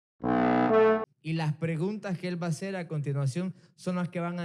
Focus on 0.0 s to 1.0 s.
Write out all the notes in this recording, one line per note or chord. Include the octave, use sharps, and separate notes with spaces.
B1
A3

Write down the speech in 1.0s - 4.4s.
Y las preguntas que él va a hacer a continuación son las que van a